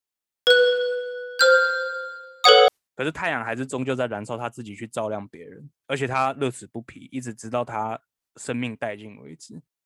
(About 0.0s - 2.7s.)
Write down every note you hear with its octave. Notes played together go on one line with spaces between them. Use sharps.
B4 F#6
C5 F6 G6
A4 B4 C#5 F#5 D#6